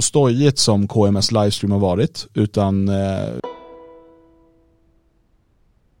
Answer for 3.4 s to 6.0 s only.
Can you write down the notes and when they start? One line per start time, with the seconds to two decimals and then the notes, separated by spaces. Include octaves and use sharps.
3.44 E4 B4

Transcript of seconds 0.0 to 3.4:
stojigt som KMS livestream har varit, utan eh,